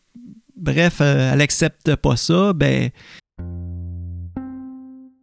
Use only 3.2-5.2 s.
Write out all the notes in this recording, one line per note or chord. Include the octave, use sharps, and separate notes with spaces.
F2
C4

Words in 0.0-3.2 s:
bref, elle accepte pas ça, ben